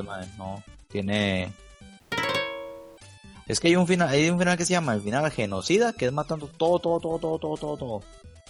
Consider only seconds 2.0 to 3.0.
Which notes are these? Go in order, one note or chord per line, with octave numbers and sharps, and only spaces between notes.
A#4
E4
C#5
C5
C#5